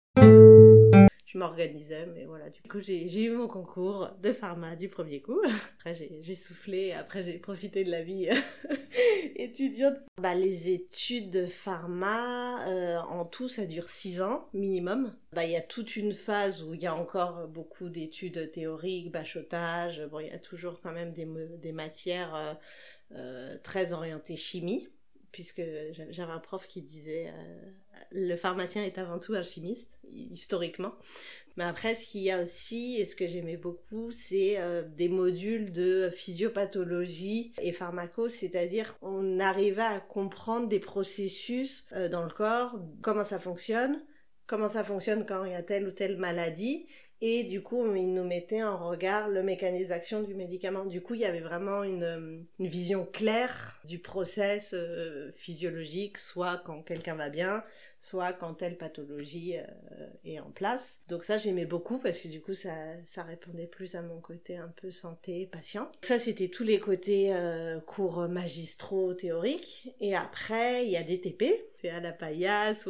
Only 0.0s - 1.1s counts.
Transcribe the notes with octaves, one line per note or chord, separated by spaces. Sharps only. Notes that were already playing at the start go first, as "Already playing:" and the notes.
C4
A2 A3
A2
G3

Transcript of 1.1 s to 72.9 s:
je m'organisais, mais voilà. Du coup, j'ai eu mon concours de pharma du premier coup. Après, j'ai soufflé, après j'ai profité de la vie étudiante. Bah, les études de pharma, euh, en tout, ça dure six ans minimum. Bah, il y a toute une phase où il y a encore beaucoup d'études théoriques, bachotage. Bon, il y a toujours quand même des, des matières euh, euh, très orientées chimie puisque j'avais un prof qui disait euh, le pharmacien est avant tout un chimiste historiquement. Mais après ce qu'il y a aussi et ce que j'aimais beaucoup c'est euh, des modules de physiopathologie et pharmaco c'est-à-dire on arrivait à comprendre des processus euh, dans le corps comment ça fonctionne comment ça fonctionne quand il y a telle ou telle maladie et du coup ils nous mettaient en regard le mécanisation du médicament. Du coup il y avait vraiment une, une vision claire du process euh, physiologique, soit quand quelqu'un va bien, soit quand telle pathologie euh, est en place. Donc ça j'aimais beaucoup parce que du coup ça, ça répondait plus à mon côté un peu santé, patient. Ça c'était tous les côtés euh, cours magistraux théoriques. Et après il y a des TP, c'est à la paillasse où